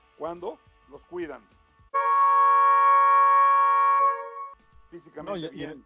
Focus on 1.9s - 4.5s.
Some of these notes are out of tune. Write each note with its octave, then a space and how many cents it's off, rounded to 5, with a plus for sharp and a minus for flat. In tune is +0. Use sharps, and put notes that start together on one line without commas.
A#4 +0 C#5 +0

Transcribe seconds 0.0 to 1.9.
cuando los cuidan